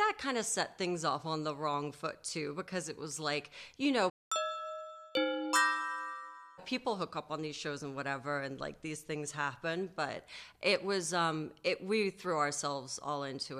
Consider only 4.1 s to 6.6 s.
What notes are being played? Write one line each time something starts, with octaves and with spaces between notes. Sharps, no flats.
D#5 E6
D#4 C5
B5 D6 E6 F#6 G6 A#6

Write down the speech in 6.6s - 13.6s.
people hook up on these shows and whatever and like these things happen, but it was um it we threw ourselves all into